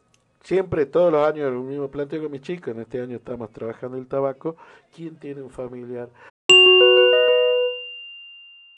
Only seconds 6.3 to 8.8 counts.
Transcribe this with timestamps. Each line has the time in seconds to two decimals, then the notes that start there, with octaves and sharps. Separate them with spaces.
6.49 F#4 F7
6.66 F#4
6.81 B4
6.97 B4
7.13 D#5
7.28 B4